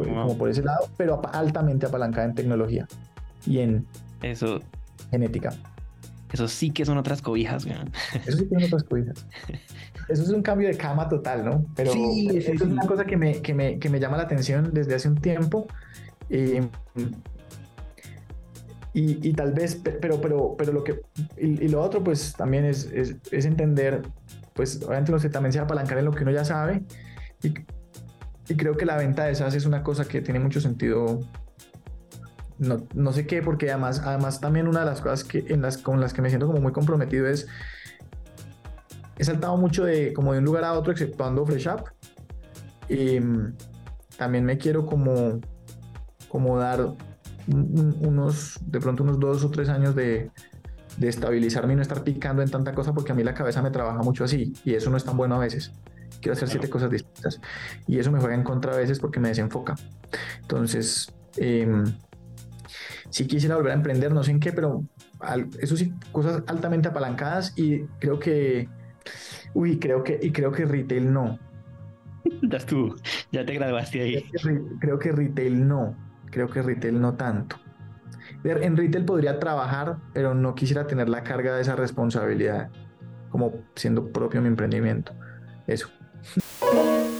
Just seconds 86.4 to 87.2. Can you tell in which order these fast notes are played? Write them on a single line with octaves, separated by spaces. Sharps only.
B4 C#5 A#3 D#4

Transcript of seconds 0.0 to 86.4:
como por ese lado, pero altamente apalancada en tecnología y en eso, genética. Eso sí que son otras cobijas, man. Eso sí que son otras cobijas. Eso es un cambio de cama total, ¿no? Pero sí, sí, eso sí. es una cosa que me, que, me, que me llama la atención desde hace un tiempo. Y, y, tal vez, pero, pero, pero lo que, y, y lo otro pues también es, es, es, entender, pues obviamente no sé, también se apalancar en lo que uno ya sabe y, y creo que la venta de SaaS es una cosa que tiene mucho sentido, no, no sé qué, porque además, además también una de las cosas que, en las, con las que me siento como muy comprometido es, he saltado mucho de como de un lugar a otro exceptuando Fresh Up y también me quiero como, como dar unos, de pronto unos dos o tres años de, de estabilizarme y no estar picando en tanta cosa porque a mí la cabeza me trabaja mucho así y eso no es tan bueno a veces. Quiero hacer siete cosas distintas y eso me juega en contra a veces porque me desenfoca. Entonces, eh, si quisiera volver a emprender, no sé en qué, pero al, eso sí, cosas altamente apalancadas y creo que, uy, creo que, y creo que retail no. ya estuvo, ya te graduaste ahí. Creo que, retail no, creo que retail no tanto. En retail podría trabajar, pero no quisiera tener la carga de esa responsabilidad, como siendo propio mi emprendimiento. Eso.